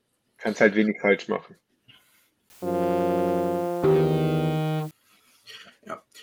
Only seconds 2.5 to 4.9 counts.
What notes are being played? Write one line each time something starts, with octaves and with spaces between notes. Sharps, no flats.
F#2 F3
E2 D#3 G4